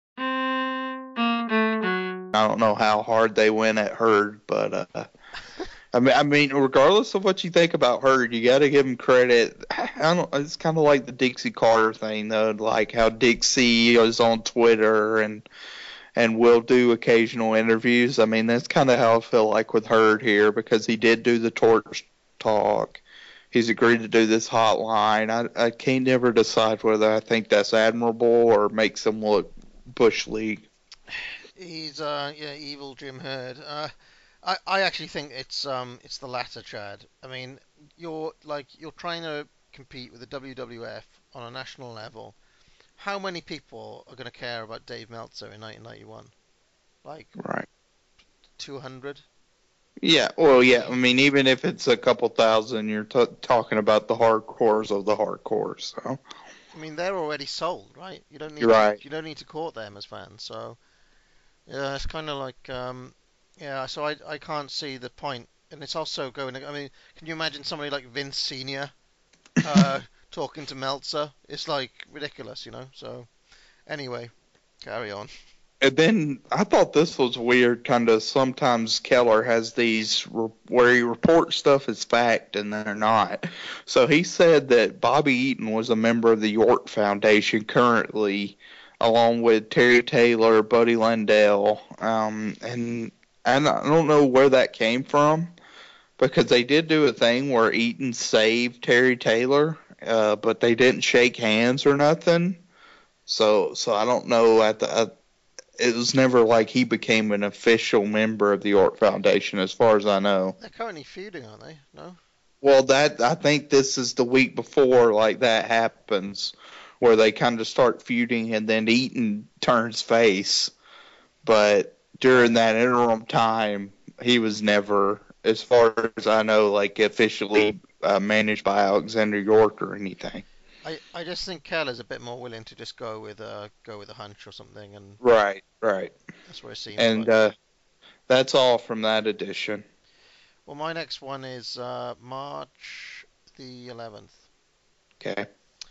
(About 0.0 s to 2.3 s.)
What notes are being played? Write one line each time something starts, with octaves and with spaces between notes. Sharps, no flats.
C4
A#3
A3
F#3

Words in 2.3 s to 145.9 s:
I don't know how hard they went at Herd, but uh, I mean, I mean, regardless of what you think about Herd, you got to give him credit. I don't. It's kind of like the Dixie Carter thing, though, like how Dixie is on Twitter and and will do occasional interviews. I mean, that's kind of how I feel like with Herd here because he did do the torch talk. He's agreed to do this hotline. I, I can't never decide whether I think that's admirable or makes him look bush league. He's uh yeah, evil Jim Herd. Uh, I I actually think it's um it's the latter, Chad. I mean, you're like you're trying to compete with the WWF on a national level. How many people are going to care about Dave Meltzer in 1991? Like Right. 200. Yeah, well, yeah. I mean, even if it's a couple thousand, you're t- talking about the hardcores of the hardcore. So I mean, they're already sold, right? You don't need right. you don't need to court them as fans. So yeah, it's kind of like um yeah. So I I can't see the. And it's also going. I mean, can you imagine somebody like Vince Senior uh, talking to Meltzer? It's like ridiculous, you know. So anyway, carry on. And then I thought this was weird. Kind of sometimes Keller has these re- where he reports stuff as fact and they're not. So he said that Bobby Eaton was a member of the York Foundation currently, along with Terry Taylor, Buddy Landel, um, and and I don't know where that came from because they did do a thing where Eaton saved Terry Taylor, uh, but they didn't shake hands or nothing. So so I don't know at the. At, it was never like he became an official member of the York Foundation, as far as I know. They're currently feuding, aren't they? No. Well, that I think this is the week before like that happens, where they kind of start feuding, and then Eaton turns face. But during that interim time, he was never, as far as I know, like officially uh, managed by Alexander York or anything. I, I just think Keller's a bit more willing to just go with a go with a hunch or something, and Right, right. that's what it seems And like. uh, that's all from that edition. well, my next one is uh, March the 11th. Okay.